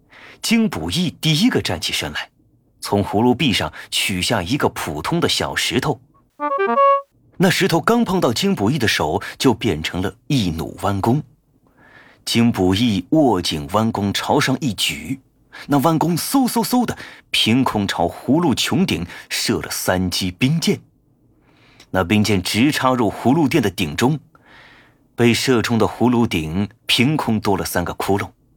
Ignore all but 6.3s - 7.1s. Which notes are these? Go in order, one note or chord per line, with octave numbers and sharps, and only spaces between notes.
D4
C#5
G4
A#3
C#5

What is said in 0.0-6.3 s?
金卜义第一个站起身来，从葫芦壁上取下一个普通的小石头。